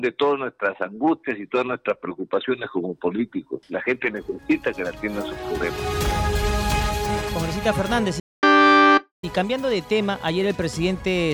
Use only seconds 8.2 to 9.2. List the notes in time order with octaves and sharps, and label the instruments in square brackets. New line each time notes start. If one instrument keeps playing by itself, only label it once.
[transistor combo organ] D4 G4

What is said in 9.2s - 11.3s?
y cambiando de tema, ayer el presidente